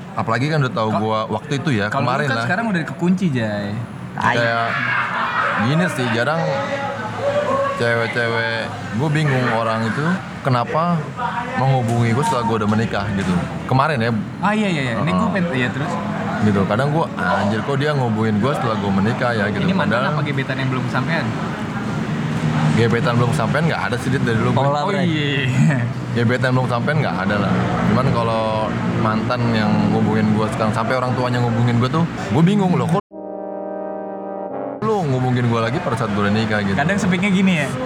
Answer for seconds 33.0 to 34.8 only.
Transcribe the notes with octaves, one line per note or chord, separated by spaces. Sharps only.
A#1 G3 D#4
G2 C3 A3 C#4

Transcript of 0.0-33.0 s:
apalagi kan udah tahu gue waktu itu ya lu kemarin kan lah. sekarang udah kekunci, Jay. kayak gini sih jarang cewek-cewek gue bingung orang itu kenapa menghubungi gue setelah gue udah menikah gitu kemarin ya Ah iya iya iya. Ini gue pengen iya terus. gitu kadang gue anjir kok dia ngehubungin gue setelah gue menikah ya gitu Ini mantan padahal apa gebetan yang belum kesampaian? Gebetan belum sampean nggak ada sih Dit, dari dulu Pola, Oh iya. gebetan belum sampean nggak ada lah cuman kalau mantan yang ngubungin gue sekarang sampai orang tuanya ngubungin gue tuh gue bingung loh kok